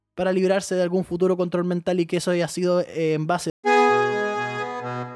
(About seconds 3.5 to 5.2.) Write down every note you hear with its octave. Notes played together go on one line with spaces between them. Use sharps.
B3 G#4 G#5
B2
G#3
B2
B3
B2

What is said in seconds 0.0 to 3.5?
para librarse de algún futuro control mental y que eso haya sido eh, en base